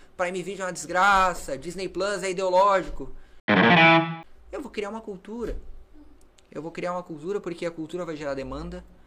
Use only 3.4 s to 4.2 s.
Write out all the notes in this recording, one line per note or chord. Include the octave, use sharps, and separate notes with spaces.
G#2
F#2
A#2
F3
E3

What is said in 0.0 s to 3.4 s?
Prime Video é uma desgraça, Disney Plus é ideológico.